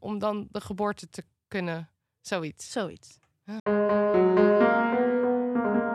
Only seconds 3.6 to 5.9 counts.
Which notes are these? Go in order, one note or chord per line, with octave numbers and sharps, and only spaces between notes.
G#3
G#3
F#3
G#3
A#3
B3
B3
A#3
G#3
A#3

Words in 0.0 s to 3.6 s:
om dan de geboorte te kunnen. Zoiets. Zoiets. Ah.